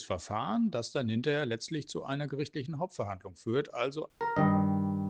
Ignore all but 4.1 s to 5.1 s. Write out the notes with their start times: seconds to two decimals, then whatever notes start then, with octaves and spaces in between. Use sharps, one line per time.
4.21 A#4
4.36 G2 D#3 G3 D#5